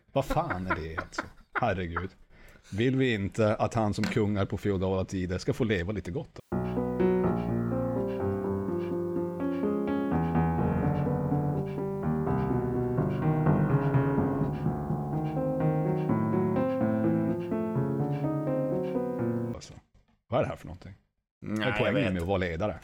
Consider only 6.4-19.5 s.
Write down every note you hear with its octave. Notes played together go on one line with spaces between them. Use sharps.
B1
B3
F#3
A#1
A#2
C4
G3
G2
G2
F3
F3
F3
C#4
G#3
C#4
E2
E2
F#1
D3
B3
D3
G3
G3
D#2
C2
B2
B2
G1
D#3
G1
C#3
C#3
G#1
D2
D2
D2
D#3
C4
D#3
F#3
A2
F#3
C4
A2
E3
F3
A3
C#3
D3
D#4
C4
F#3
B3
A#2